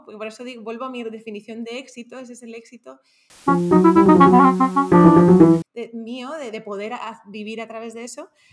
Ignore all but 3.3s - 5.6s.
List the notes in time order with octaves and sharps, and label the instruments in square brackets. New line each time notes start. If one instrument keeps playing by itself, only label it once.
[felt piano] F3 [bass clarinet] C#4
[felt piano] F#3 [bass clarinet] D#4
[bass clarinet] E4
[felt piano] G3 [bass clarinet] E4
[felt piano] F#3 [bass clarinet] D#4
[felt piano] F3
[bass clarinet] C#4
[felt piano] F#3
[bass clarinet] B3
C#4
C4
C4
C#4
[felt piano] F3 [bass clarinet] D4
[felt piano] E3
F3
F#3
E3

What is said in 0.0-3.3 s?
Por eso digo, vuelvo a mi definición de éxito, ese es el éxito